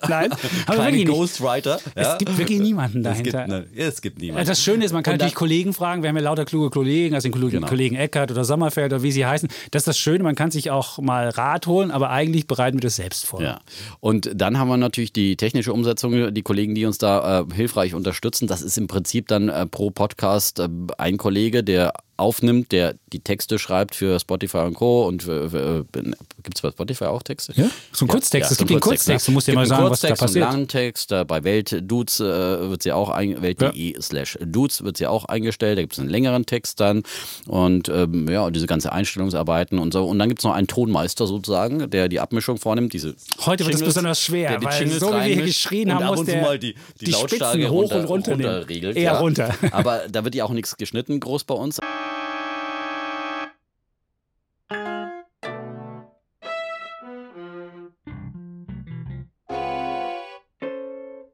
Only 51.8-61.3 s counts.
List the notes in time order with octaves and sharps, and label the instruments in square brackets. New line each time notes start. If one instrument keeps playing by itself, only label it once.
[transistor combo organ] D4 D#4 C#5 E5 G5 G#5
[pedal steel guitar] G#3 [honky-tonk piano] G#4 G#6
[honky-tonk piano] F4
[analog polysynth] B2 D3 A3 [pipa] D5 E5
[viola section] E5
B3
F3
[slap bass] E1 C2 G2 D4
F3
C2 F#3 A3
B2 E3
C2 F3
[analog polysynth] C#2 C4 G#4 [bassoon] F4 [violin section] G4 B4 C#5 [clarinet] F#5
[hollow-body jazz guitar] C#4 A4 C5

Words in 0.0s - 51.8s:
Nein, haben wir keine. Ghostwriter. Es ja. gibt wirklich niemanden es gibt, dahinter. ne, es gibt niemanden. Das Schöne ist, man kann Und dann- natürlich Kollegen fragen. Wir haben ja lauter kluge Kollegen, also den Kollegen, Genau. Kollegen Eckert oder Sommerfeld oder wie sie heißen. Das ist das Schöne, man kann sich auch mal Rat holen, aber eigentlich bereiten wir das selbst vor. Ja. Und dann haben wir natürlich die technische Umsetzung, die Kollegen, die uns da äh, hilfreich unterstützen. Das ist im Prinzip dann äh, pro Podcast äh, ein Kollege, der aufnimmt, der die Texte schreibt für Spotify und Co. Und für, für, gibt es bei Spotify auch Texte? Ja, so ein Kurztext. Es so gibt den Kurztext. Du musst dir mal sagen, was da Kurztext und passiert. einen Langtext. Äh, bei Weltdudes äh, wird sie auch welt.de slash dudes wird sie auch eingestellt. Da gibt es einen längeren Text dann. Und ähm, ja, und diese ganze Einstellungsarbeiten und so. Und dann gibt es noch einen Tonmeister sozusagen, der die Abmischung vornimmt. Diese Heute wird es besonders schwer, weil so wie wir hier geschrien und haben, ab muss und der mal die, die, die Lautstärke Spitzen hoch und runter, runter runterregelt. Eher runter. Aber da wird ja auch nichts geschnitten groß bei uns.